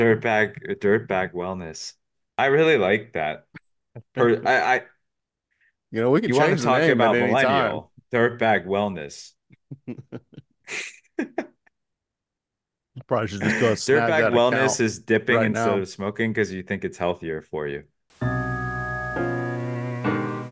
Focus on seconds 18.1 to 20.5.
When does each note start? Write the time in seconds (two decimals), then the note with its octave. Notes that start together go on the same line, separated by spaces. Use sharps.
18.21 B1 C3 F#5 D#6 G#6 A6
19.16 B2 F3 C#4 F4
20.04 G#2 D3 D#3 G4 C6 D6